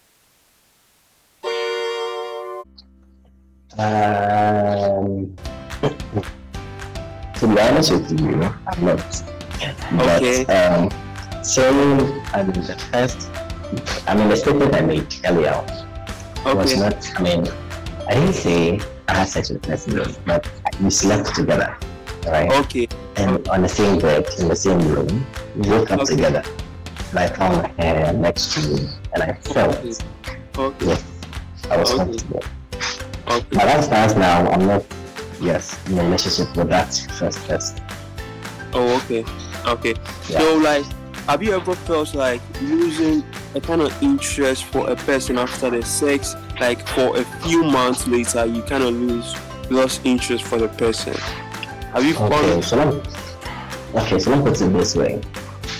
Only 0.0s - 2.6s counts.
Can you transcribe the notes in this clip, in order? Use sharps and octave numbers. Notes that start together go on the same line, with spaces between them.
F#4 A#4 D5 C6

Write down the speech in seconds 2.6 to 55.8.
Um, to be honest with you, I'm not. Okay. But um, so I mean the first, I mean the statement I made earlier was not. I mean, I didn't say I had sex with person, but we slept together, right? Okay. And on the same bed in the same room, we woke up Okay. together. And I found her next to me, and I felt Okay. yes, I was Okay. comfortable. Okay. But as stands now, I'm not, yes, in a relationship with that first person. Oh, okay. Okay. Yeah. So, like, have you ever felt like losing a kind of interest for a person after the sex? Like, for a few months later, you kind of lose lost interest for the person. Have you Okay, so let okay, so let me put it this way.